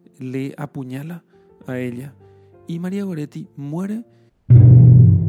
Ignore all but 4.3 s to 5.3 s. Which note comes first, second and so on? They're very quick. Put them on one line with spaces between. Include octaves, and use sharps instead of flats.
B2 G2 E3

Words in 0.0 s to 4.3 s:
le apuñala a ella y María Goretti muere